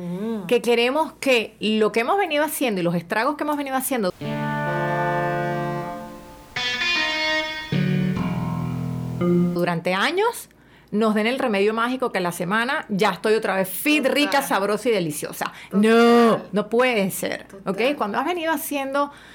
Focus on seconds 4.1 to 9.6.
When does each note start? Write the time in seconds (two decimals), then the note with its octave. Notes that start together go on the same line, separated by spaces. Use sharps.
4.21 D3 A3 D4
4.66 F3
6.57 B3
6.81 F4
6.96 D#4
7.72 D3 D#3 F#3
8.16 E1
9.21 F3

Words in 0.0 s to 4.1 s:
que queremos que lo que hemos venido haciendo y los estragos que hemos venido haciendo